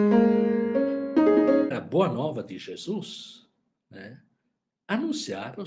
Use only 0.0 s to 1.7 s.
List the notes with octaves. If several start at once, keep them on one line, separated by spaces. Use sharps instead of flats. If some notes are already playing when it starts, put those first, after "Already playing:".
Already playing: G#3
A#3
C#4
D#4
G#4
D#4
C#4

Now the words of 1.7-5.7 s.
a boa nova de Jesus, né? anunciaram